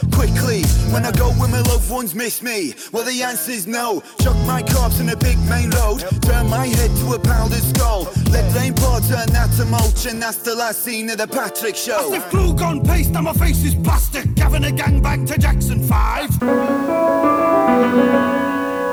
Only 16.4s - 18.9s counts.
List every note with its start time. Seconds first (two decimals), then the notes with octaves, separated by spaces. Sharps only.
16.41 B3
16.48 C#4
16.68 C#4
16.88 E4
17.08 C#4
17.23 D4
17.38 E4
17.53 G4
17.67 B3
17.83 B3
17.98 C#4
18.13 C#4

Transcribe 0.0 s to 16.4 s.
quickly. When I go when my loved ones miss me, well, the answer's no. Chuck my corpse in a big main road, turn my head to a powdered skull. Let rain pour, turn that to mulch, and that's the last scene of the Patrick show. If glue gone paste and my face is plastic, having a gangbang to Jackson 5.